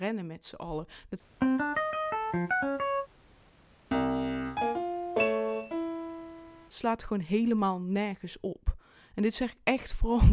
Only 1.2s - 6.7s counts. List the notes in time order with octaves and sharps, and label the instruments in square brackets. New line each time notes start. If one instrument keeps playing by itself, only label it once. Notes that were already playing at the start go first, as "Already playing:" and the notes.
[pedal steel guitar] C4
D4
D#5
D#5
A4
F3
F#5
C#4
C#5
[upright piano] C2
A#3 G#5
F4
A3 C#5 E7
E4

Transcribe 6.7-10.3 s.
slaat gewoon helemaal nergens op. En dit zeg ik echt vooral